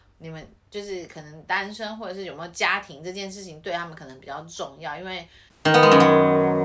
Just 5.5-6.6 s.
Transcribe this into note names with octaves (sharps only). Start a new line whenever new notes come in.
D#3
B3
G#3
F#2
F#3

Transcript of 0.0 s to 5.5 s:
你们就是可能单身或者是有没有家庭这件事情，对他们可能比较重要，因为